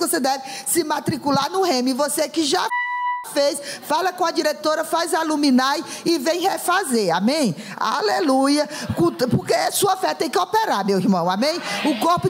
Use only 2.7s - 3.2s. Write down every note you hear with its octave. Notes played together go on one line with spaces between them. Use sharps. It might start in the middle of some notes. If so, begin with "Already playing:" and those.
B5